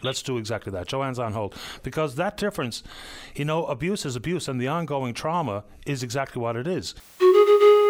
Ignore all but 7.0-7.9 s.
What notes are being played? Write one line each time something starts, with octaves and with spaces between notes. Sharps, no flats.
F#4
G#4
G#4
G#4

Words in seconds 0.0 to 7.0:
Let's do exactly that. Joanne's on hold. Because that difference, you know, abuse is abuse, and the ongoing trauma is exactly what it is.